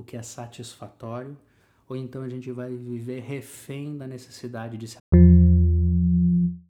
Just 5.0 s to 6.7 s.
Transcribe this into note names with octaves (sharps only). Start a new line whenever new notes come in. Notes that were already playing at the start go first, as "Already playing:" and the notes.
E2 F3